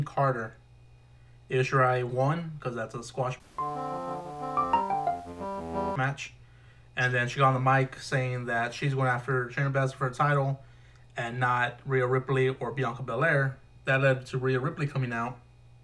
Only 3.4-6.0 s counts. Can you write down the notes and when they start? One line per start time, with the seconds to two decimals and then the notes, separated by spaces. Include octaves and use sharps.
3.58 D3 C6
3.75 C4
3.91 F3
4.07 D3
4.24 D3
4.40 C4
4.57 F2 D6
4.73 G3 A#5
4.90 D3 G5
5.07 F2 F5
5.23 F2
5.39 G3
5.56 E2
5.73 G3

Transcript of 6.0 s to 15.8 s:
match, and then she got on the mic saying that she's going after Shayna Baszler for a title, and not Rhea Ripley or Bianca Belair. That led to Rhea Ripley coming out,